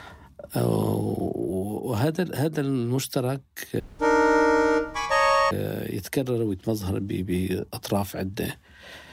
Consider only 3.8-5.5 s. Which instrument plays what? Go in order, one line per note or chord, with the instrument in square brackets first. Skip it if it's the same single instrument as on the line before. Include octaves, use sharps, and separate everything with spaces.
[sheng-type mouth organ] D4 D#4 A#4
G#5 B5 C#6 D6
C#5 D#5 A5 A#5 C#6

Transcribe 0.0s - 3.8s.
وهذا هذا المشترك